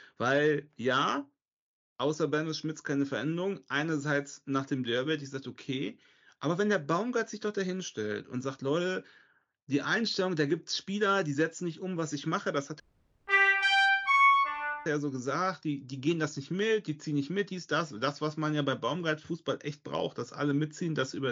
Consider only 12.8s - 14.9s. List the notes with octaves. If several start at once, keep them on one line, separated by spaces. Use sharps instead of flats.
G4
G5
C#6
D4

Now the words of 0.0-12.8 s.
Weil ja, außer Bernhard Schmitz keine Veränderung. Einerseits nach dem Derby, ich sagte, okay, aber wenn der Baumgart sich doch dahin stellt und sagt, Leute, die Einstellung, da gibt es Spieler, die setzen nicht um, was ich mache, das hat